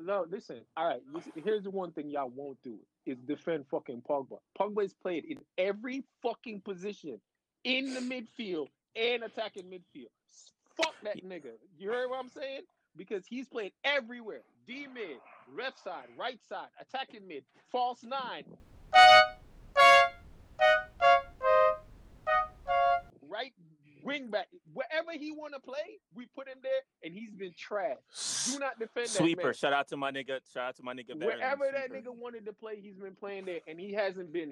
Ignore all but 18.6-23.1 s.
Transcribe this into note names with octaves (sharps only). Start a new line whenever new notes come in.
D#5 F#5
C#5 F5
D#5 F#5
C#5 F5
C5 D#5
D#5 F#5
C#5 F5